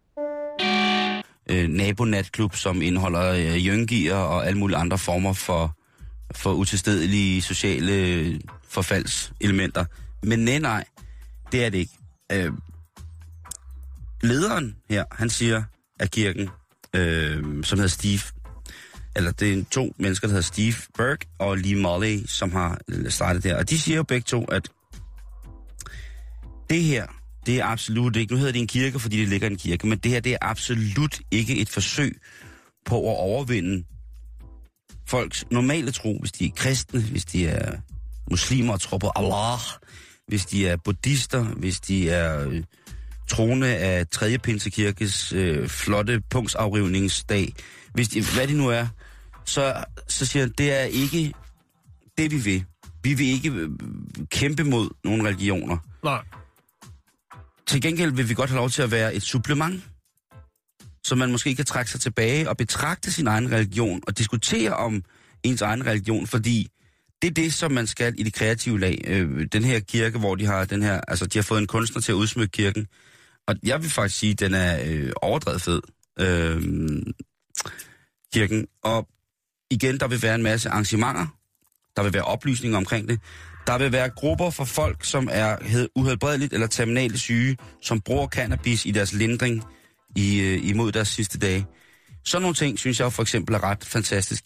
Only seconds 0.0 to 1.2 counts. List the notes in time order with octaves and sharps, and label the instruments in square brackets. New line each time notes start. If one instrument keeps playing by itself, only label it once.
[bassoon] D4
[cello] G#3 [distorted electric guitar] D#4 D5 [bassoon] F#4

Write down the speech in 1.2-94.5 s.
øh, nabonatklub, som indeholder øh, jøngier og alle mulige andre former for, for utilstedelige sociale øh, forfaldselementer. Men nej, nej, det er det ikke. Øh, lederen her, han siger af kirken, øh, som hedder Steve, eller det er to mennesker, der hedder Steve Burke og Lee Molly, som har øh, startet der. Og de siger jo begge to, at det her, det er absolut ikke, nu hedder det en kirke, fordi det ligger i en kirke, men det her, det er absolut ikke et forsøg på at overvinde folks normale tro, hvis de er kristne, hvis de er muslimer og tror på Allah, hvis de er buddhister, hvis de er øh, troende af 3. Pinsekirkes øh, flotte punktsafrivningsdag, hvis de, hvad det nu er, så, så siger han, det er ikke det, vi vil. Vi vil ikke øh, kæmpe mod nogle religioner. Nej. Til gengæld vil vi godt have lov til at være et supplement, så man måske kan trække sig tilbage og betragte sin egen religion og diskutere om ens egen religion, fordi det er det, som man skal i det kreative lag. Øh, den her kirke, hvor de har den her, altså de har fået en kunstner til at udsmykke kirken, og jeg vil faktisk sige, at den er øh, overdrevet fed, øh, kirken. Og igen, der vil være en masse arrangementer, der vil være oplysninger omkring det. Der vil være grupper for folk, som er uhelbredeligt eller terminale syge, som bruger cannabis i deres lindring i, øh, imod deres sidste dage. Sådan nogle ting, synes jeg for eksempel er ret fantastisk.